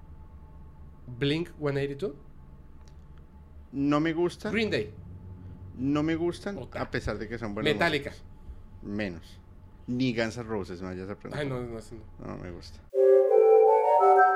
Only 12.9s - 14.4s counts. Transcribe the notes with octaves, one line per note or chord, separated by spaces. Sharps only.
G4 C5 C#5
A4 B4 G5
C#5 F#5 A5
C#5 D5 F#5 A#5
G4 F5 F#5 E6
G6